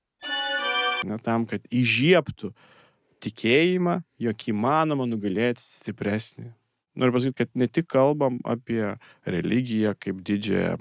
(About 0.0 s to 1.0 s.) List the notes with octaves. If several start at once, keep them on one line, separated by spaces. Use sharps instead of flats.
C#4 F#6 A6
B3 F#4 D6 G6 D7